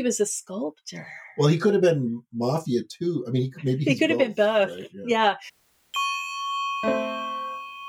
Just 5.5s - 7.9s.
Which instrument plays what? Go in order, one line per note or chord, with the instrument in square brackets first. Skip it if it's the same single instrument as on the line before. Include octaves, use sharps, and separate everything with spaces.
[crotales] C#6 D#7 G7
[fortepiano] A3 C4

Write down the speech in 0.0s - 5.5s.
was a sculptor? Well, he could have been mafia too. I mean, he maybe He he's could have been both. right? Yeah.